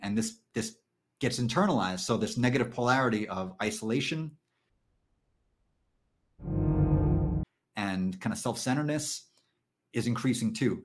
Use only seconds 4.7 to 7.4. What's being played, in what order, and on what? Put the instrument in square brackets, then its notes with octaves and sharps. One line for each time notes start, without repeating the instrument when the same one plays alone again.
[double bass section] F#1 C2 G2 D3 D#3 F3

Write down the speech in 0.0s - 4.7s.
And this this gets internalized. So this negative polarity of isolation